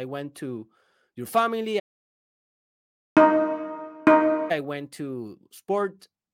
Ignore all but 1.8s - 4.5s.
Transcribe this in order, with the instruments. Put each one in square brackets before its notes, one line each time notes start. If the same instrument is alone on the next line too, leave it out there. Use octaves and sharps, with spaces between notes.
[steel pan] D#4
D#4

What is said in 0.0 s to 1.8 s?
went to your family,